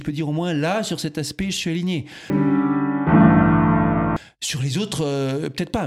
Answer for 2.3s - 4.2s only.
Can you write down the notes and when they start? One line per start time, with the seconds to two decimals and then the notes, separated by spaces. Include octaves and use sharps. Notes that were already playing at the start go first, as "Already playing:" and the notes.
Already playing: D3 G3 C#4 G4
3.07 A1 G2 D3 A3